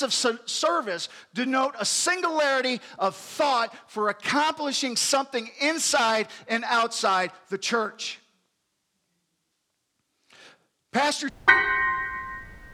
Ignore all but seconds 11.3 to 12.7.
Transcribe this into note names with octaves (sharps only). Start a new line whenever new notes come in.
C6 F#6 G6 A#6 B6 C#7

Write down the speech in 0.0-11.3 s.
of service denote a singularity of thought for accomplishing something inside and outside the church. Pastor